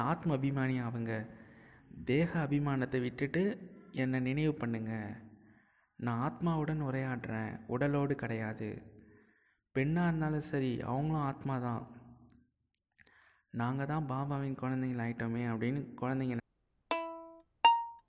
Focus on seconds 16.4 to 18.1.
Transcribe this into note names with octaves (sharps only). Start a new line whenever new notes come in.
E4
A#5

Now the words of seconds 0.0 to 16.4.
ஆத்ம அபிமானி ஆவுங்க. தேக அபிமானத்தை விட்டுட்டு என்னை நினைவு பண்ணுங்க. நான் ஆத்மாவுடன் உரையாடுறேன். உடலோடு கிடையாது. பெண்ணாக இருந்தாலும் சரி அவங்களும் ஆத்மா தான். நாங்கள் தான் பாபாவின் குழந்தைங்கள் ஆயிட்டோமே அப்படின்னு குழந்தைங்க